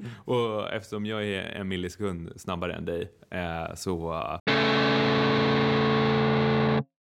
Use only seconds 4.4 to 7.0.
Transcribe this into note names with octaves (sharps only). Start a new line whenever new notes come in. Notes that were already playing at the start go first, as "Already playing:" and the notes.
C#3 A3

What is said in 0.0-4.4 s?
och eftersom jag är en millisekund snabbare än dig eh, så